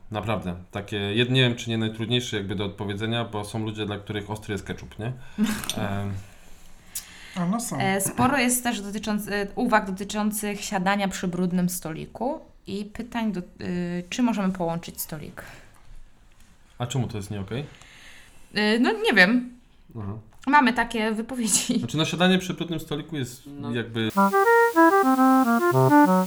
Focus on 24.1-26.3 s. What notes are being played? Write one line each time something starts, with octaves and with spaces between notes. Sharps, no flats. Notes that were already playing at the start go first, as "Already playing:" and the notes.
G3
G4
A#4
E4
G4
C4
C4
A#3
F4
C3
D4
F#3